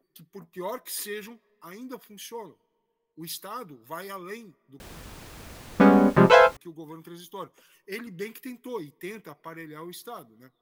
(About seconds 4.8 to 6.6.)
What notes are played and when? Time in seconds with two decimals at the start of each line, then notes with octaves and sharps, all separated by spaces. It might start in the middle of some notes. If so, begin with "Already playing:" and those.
5.80 G3 G#3 B3 C#4
6.16 C3 F3 G3 G#3
6.30 A4 B4 C5 E5 F5 G#5